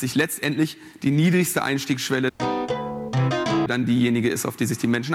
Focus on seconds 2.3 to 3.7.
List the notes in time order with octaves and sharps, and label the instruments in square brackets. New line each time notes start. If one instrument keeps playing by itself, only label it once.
[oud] G3 B3 D#4
D2 B4
C3 E3
D#4 F4
D3 G#3 E4